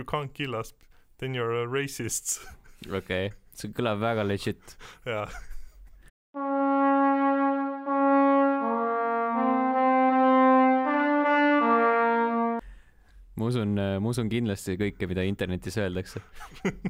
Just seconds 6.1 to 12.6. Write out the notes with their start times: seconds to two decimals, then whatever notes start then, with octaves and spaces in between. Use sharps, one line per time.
6.36 C#4
7.87 C#4
8.62 A#3
9.36 C4
9.74 C4
10.11 C4
10.86 D4
11.24 D4
11.61 A#3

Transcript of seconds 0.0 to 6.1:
can't kill us, then you are racists. okei okay., see kõlab väga legit. jah.